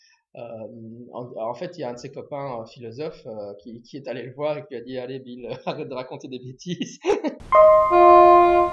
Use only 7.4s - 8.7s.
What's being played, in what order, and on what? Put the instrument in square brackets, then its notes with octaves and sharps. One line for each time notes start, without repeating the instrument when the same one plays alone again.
[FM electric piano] D#5 C6
[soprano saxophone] F4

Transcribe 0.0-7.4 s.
euh, en, fait, il y a un de ses copains euh, philosophes euh, qui, qui, est allé le voir et qui a dit allez Bill, arrête de raconter des bêtises